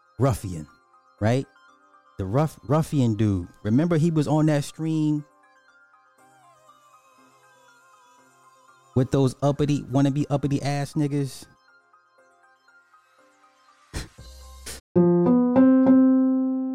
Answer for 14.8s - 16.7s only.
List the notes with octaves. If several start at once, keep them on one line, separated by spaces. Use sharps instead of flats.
F3
B3
C4
C4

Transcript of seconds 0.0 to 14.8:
ruffian, right? The rough ruffian dude. Remember he was on that stream with those uppity, wannabe uppity ass niggas.